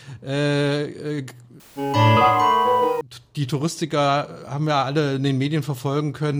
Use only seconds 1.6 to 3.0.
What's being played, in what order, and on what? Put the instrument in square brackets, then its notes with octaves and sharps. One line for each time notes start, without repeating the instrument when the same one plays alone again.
[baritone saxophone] C#3
[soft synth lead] A2 [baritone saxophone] D4 [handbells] C#5 A5 B5
[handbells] A#4 [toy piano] F#5 C#6 D#6 [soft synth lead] C6
[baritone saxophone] A3 [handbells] B5
[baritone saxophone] A2 [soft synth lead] B4
[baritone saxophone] D#3 [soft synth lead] A#4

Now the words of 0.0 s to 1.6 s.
Äh, äh,